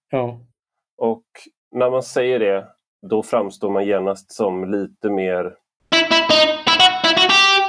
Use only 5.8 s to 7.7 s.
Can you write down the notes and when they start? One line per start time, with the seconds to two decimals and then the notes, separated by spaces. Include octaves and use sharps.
5.93 E4
6.12 E4
6.31 D#4
6.68 E4
6.80 F#4
7.05 E4
7.18 F#4
7.30 G4